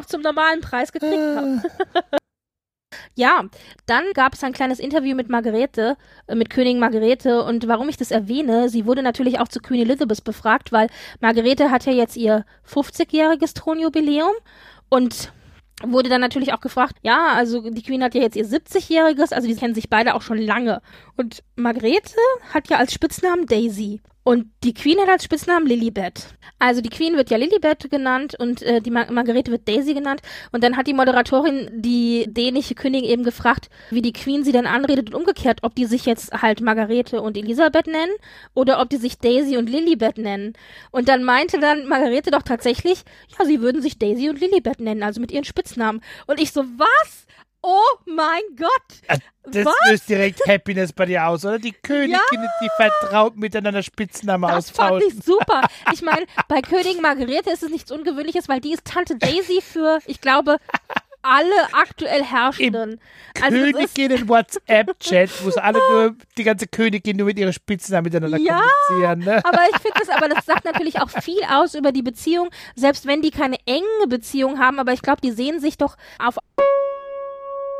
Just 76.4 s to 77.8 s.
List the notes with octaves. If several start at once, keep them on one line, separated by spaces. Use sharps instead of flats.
C#5